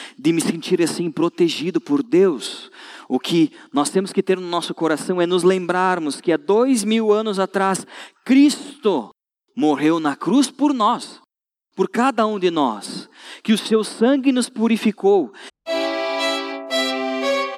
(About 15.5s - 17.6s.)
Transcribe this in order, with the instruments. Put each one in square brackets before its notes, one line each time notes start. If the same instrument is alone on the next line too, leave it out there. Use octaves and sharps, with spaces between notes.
[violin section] C#4 E4 G4 E5
E5
C4 G4 E5
C#5